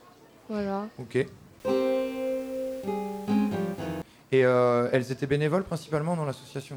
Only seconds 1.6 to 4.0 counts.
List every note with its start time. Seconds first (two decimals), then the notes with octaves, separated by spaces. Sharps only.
1.65 C4 G4 A#4 C5
2.83 G3 G#4
3.27 G#3 C4 C#4
3.51 F3 G3 C#5 G5
3.78 F2 A#2 D#3 E3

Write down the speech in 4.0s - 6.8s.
Et euh, elles étaient bénévoles principalement dans l'association?